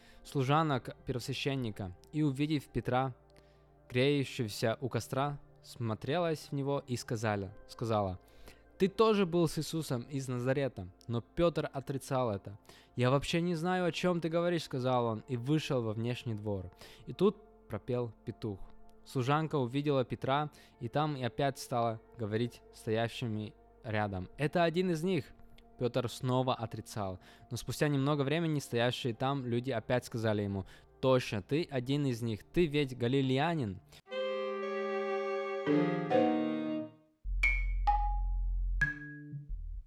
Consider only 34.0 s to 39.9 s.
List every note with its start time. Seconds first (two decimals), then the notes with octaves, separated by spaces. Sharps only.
34.11 G#3 G4 C5
34.63 C#5
35.66 D#3 F3 D4 G#4 A4
36.10 A#2 D#3 D#4 B4 C5 F#5
37.25 F1
37.43 C#7 D7
37.87 G#5
38.81 D3 G#6
39.49 D#1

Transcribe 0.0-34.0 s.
служанок первосвященника, и, увидев Петра, греющегося у костра, смотрелась в него и сказала, сказала ты тоже был с Иисусом из Назарета. Но Петр отрицал это. Я вообще не знаю, о чем ты говоришь, сказал он, и вышел во внешний двор. И тут пропел петух. Служанка увидела Петра, и там и опять стала говорить стоящими рядом. «Это один из них!» Петр снова отрицал. Но спустя немного времени стоящие там люди опять сказали ему, «Точно, ты один из них, ты ведь галилеянин».